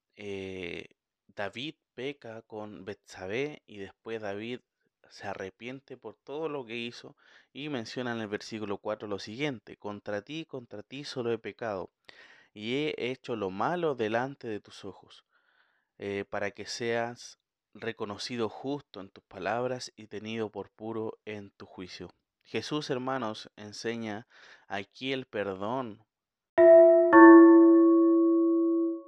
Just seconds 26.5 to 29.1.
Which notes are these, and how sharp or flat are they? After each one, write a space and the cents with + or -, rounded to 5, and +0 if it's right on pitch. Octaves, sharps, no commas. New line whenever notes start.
F4 +0 E5 +0
E4 +20 C#5 +0 C#6 +0